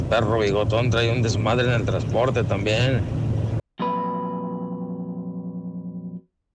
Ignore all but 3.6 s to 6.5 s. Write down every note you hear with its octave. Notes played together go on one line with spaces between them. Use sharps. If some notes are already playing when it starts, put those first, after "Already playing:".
F2 A#2 F#3 B4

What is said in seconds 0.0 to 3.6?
perro bigotón trae un desmadre en el transporte también.